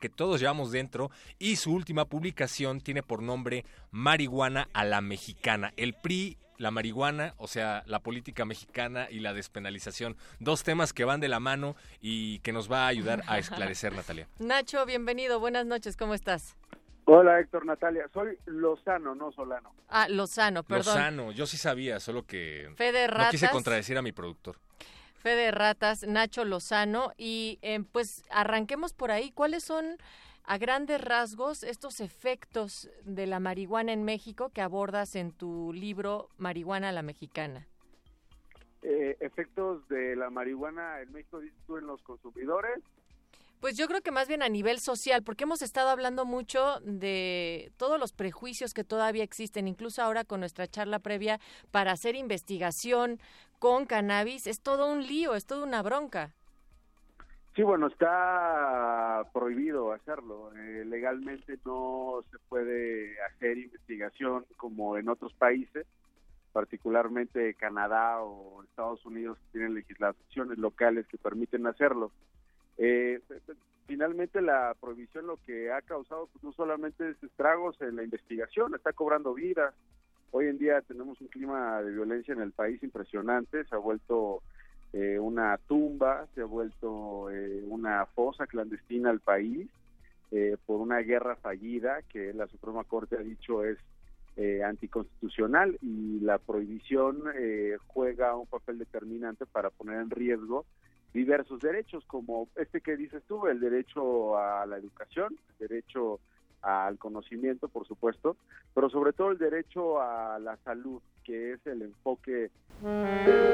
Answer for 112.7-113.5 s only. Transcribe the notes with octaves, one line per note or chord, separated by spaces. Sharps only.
G#3
G3
A#3 G#4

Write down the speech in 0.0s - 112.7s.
que todos llevamos dentro y su última publicación tiene por nombre Marihuana a la Mexicana. El PRI, la marihuana, o sea, la política mexicana y la despenalización. Dos temas que van de la mano y que nos va a ayudar a esclarecer, Natalia. Nacho, bienvenido. Buenas noches. ¿Cómo estás? Hola Héctor Natalia, soy Lozano, no Solano. Ah, Lozano, perdón. Lozano, yo sí sabía, solo que Fede no quise contradecir a mi productor. Fede Ratas, Nacho Lozano, y eh, pues arranquemos por ahí. ¿Cuáles son a grandes rasgos estos efectos de la marihuana en México que abordas en tu libro Marihuana a la Mexicana? Eh, efectos de la marihuana en México, dices tú, en los consumidores. Pues yo creo que más bien a nivel social, porque hemos estado hablando mucho de todos los prejuicios que todavía existen, incluso ahora con nuestra charla previa para hacer investigación con cannabis, es todo un lío, es toda una bronca. Sí, bueno, está prohibido hacerlo. Eh, legalmente no se puede hacer investigación como en otros países, particularmente Canadá o Estados Unidos tienen legislaciones locales que permiten hacerlo. Eh, finalmente la prohibición lo que ha causado pues, no solamente es estragos en la investigación, está cobrando vidas. Hoy en día tenemos un clima de violencia en el país impresionante, se ha vuelto eh, una tumba, se ha vuelto eh, una fosa clandestina al país eh, por una guerra fallida que la Suprema Corte ha dicho es eh, anticonstitucional y la prohibición juega un papel determinante para poner en riesgo diversos derechos, como este que dices tú, el derecho a la educación, el derecho al conocimiento, por supuesto, pero sobre todo el derecho a la salud, que es el enfoque